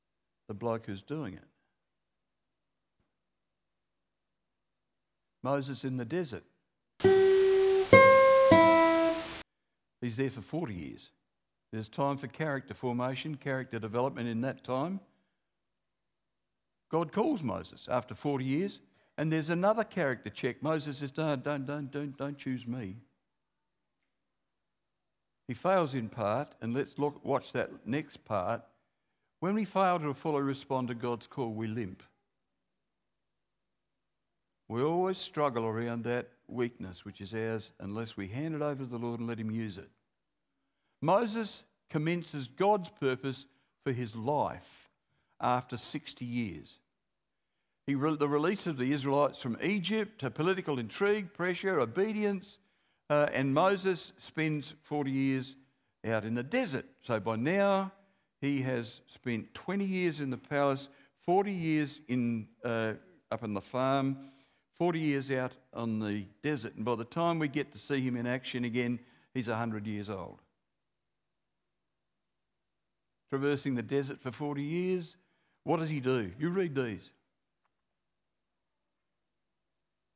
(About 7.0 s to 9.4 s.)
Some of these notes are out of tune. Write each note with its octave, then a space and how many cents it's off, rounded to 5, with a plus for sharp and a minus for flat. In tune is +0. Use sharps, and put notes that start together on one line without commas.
G4 -35
C5 +35
E4 -5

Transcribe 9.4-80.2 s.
He's there for 40 years. There's time for character formation, character development in that time. God calls Moses after 40 years, and there's another character check. Moses says, Don't, don't, don't, don't, don't choose me. He fails in part, and let's look, watch that next part. When we fail to fully respond to God's call, we limp. We always struggle around that weakness, which is ours, unless we hand it over to the Lord and let Him use it. Moses commences God's purpose for his life after 60 years. He, the release of the Israelites from Egypt to political intrigue, pressure, obedience, uh, and Moses spends 40 years out in the desert. So by now, he has spent 20 years in the palace, 40 years in, uh, up on the farm, 40 years out on the desert. And by the time we get to see him in action again, he's 100 years old. Traversing the desert for 40 years, what does he do? You read these.